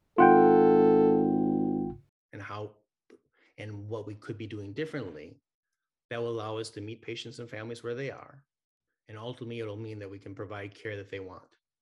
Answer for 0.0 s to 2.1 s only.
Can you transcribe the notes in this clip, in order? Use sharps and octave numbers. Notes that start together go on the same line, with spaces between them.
G#1 F4 A4 F#5 G5